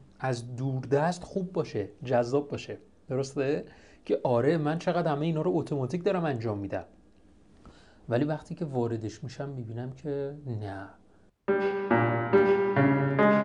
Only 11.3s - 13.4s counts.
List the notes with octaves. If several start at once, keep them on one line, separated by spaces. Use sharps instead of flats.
G3
A#2
G3
C#3
G#3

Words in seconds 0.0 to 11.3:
از دوردست خوب باشه جذاب باشه. درسته؟ که آره من چقدر همه اینا رو اتوماتیک دارم انجام میدم. ولی وقتی که واردش میشم می‌بینم که نه